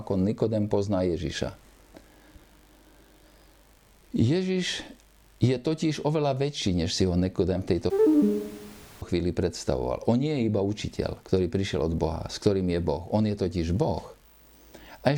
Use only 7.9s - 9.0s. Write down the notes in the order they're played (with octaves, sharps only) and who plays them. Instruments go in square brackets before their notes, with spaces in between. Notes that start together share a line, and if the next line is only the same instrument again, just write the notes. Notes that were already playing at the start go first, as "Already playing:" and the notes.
[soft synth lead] G4
A4
D#4
D4
G#3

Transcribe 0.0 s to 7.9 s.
ako Nikodem pozná Ježiša. Ježiš je totiž oveľa väčší, než si ho Nikodem v tejto